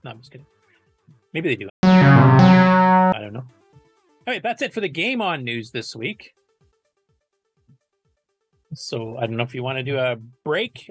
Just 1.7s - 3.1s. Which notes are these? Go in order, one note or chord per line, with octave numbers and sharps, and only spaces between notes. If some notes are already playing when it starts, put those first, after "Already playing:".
F#3
C#3
A#2
C3
F#3